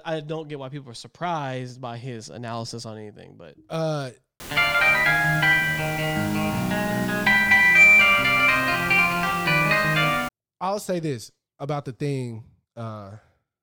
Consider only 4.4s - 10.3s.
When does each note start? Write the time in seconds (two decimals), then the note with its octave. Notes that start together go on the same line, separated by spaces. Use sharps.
4.51 D3
4.57 D5 F5
4.68 D3
4.75 F5
4.81 D#5 G5
4.87 D2
4.95 B5
5.05 D#3 F5 G#5
5.24 D#3
5.42 D#3 G5 B5
5.61 D#2
5.79 D#3
5.98 D#3
6.16 G#2
6.35 D#3
6.52 B1
6.71 G#3
6.90 B1
7.09 G#3
7.26 G#3 G5 B5
7.45 G#2
7.51 G5 B5
7.63 F3
7.75 D#5 G5
7.81 G#3
7.99 G3 D5 F5
8.18 C3
8.25 D5 F5
8.37 C4 D5
8.48 C5 D#5
8.55 C3
8.68 F4
8.73 F3 G4
8.90 F3 G4
8.99 F4
9.11 F3
9.23 G4
9.29 F3
9.47 D#3 B4 D5
9.65 G#3
9.71 C5 D#5
9.84 D#3
9.96 D5 F5
10.02 B3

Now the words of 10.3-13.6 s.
I'll say this about the thing uh